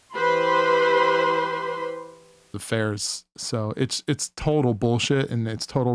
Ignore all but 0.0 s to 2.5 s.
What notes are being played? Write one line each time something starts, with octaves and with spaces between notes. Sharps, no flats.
E3 G4 B4 C5 B5 C6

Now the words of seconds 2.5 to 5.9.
Affairs. So it's it's total bullshit and it's total